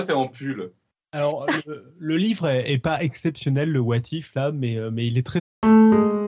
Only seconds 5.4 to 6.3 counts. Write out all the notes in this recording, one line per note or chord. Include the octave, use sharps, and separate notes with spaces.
A3
G#3